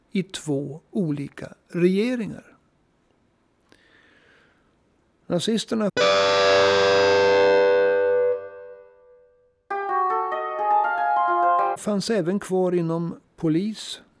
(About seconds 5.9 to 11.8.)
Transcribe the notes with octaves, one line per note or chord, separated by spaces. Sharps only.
B4 D5
G4
F#4
A4
D#5
G#4
A5
F5
G#5
C6
F4
C5
G3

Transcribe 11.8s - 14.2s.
fanns även kvar inom polis,